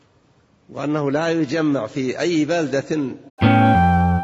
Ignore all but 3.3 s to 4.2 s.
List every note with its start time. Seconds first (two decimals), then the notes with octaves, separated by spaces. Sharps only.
3.42 A2 B3 C#4 G5
3.74 F2